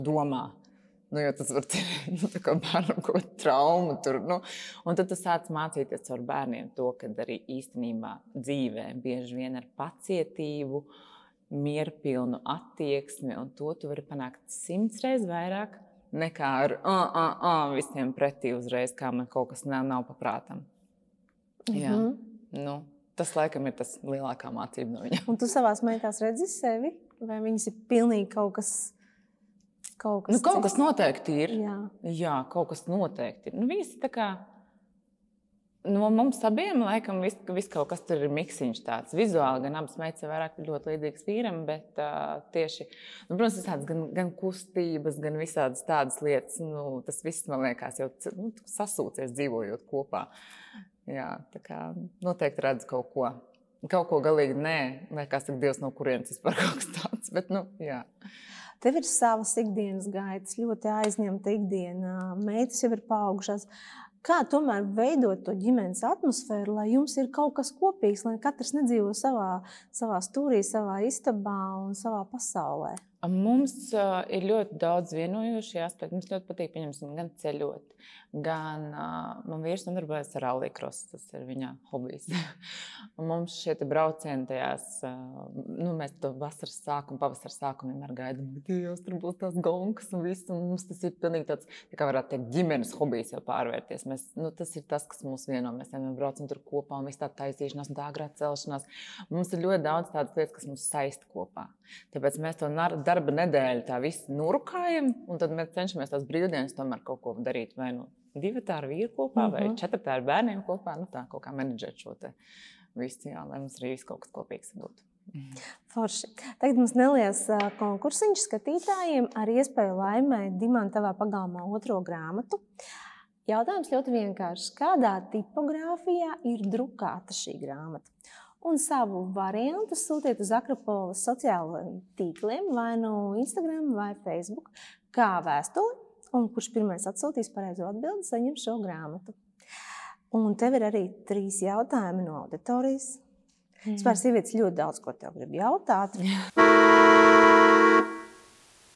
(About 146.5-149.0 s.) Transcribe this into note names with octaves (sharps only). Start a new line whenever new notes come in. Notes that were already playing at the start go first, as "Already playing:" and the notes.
A3 E4 F#4 A#4 B5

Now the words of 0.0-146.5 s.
domā. Nu, jo tas var būt nu, bērnam kaut kāda trauma. Tur, nu. Un tad tu sāc mācīties ar bērniem to, ka arī īstenībā dzīvē bieži vien ar pacietību, mierpilnu attieksmi, un to tu vari panākt simts reizes vairāk nekā ar uh, uh, uh, visiem pretī uzreiz, kā man kaut kas nav, nav paprātam. Jā. Mhm. Nu, tas laikam ir tas lielākā mācība no viņa. Un tu savā meitās redzi sevi, vai viņas ir pilnīgi kaut kas, kaut kas, Nu, kaut kas noteikti ir. Jā. Jā, kaut kas noteikti ir. Nu, viņas ir tā kā. No mums abiem, laikam, viss vis kaut kas tur ir miksiņš tāds. Vizuāli gan abas meitas ir vairāk ļoti līdzīgas vīram, bet uh, tieši, nu, protams, visādas gan, gan kustības, gan visādas tādas lietas. Nu, tas viss, man liekas, jau nu, sasūcies dzīvojot kopā. Jā, tā kā noteikti redz kaut ko. Kaut ko galīgi nē, liekas, ka Dievs no kurienes vispār kaut kas tāds. Bet, nu, jā. Tev ir savas ikdienas gaitas, ļoti aizņemta ikdiena. Meitas jau ir paaugušās. Kā tomēr veidot to ģimenes atmosfēru, lai jums ir kaut kas kopīgs, lai katrs nedzīvo savā, savā stūrī, savā istabā un savā pasaulē? Mums uh, ir ļoti daudz vienojošie aspekti. Mums ļoti patīk, pieņemsim, gan ceļot, gan uh, man vīrs nodarbojas ar rallija-krosu. Tas ir viņa hobijs. Mums šie braucieni tajās, uh, nu, mēs to vasaras sākumu, pavasara sākumu vienmēr gaidām, Dievs, tur būs tās gonkas un viss. Un mums tas ir pilnīgi tāds, tā kā varētu teikt, ģimenes hobijs jau pārvērties. Mēs, nu, tas ir tas, kas mūs vieno. Mēs vienmēr braucam tur kopā un viss tā taisīšanās un tā agrā celšanās. Mums ir ļoti daudz tādas lietas, kas mūs saista kopā. Tāpēc mēs to nar- darba nedēļu tā visi nurkājam, un tad mēs cenšamies tās brīvdienas tomēr kaut ko darīt. Vai nu divi tā ar vīru kopā, uh -huh. vai Mhm. četri tā ar bērniem kopā. Nu, tā kaut kā menedžēt šo te visu, jā, lai mums arī viss kaut kas kopīgs būtu. Forši. Tagad mums neliels konkursiņš skatītājiem ar iespēju laimēt Dimantavā pagalmā otro grāmatu. Jautājums ļoti vienkāršs. Kādā tipogrāfijā ir drukāta šī grāmata? Un savu variantu sūtiet uz Akropolis sociālajiem tīkliem, vai no Instagram vai Facebook, kā vēstuli. Un kurš pirmais atsūtīs pareizo atbildi, saņem šo grāmatu. Un tev ir arī trīs jautājumi no auditorijas. Vispār sievietes ļoti daudz ko tev grib jautāt.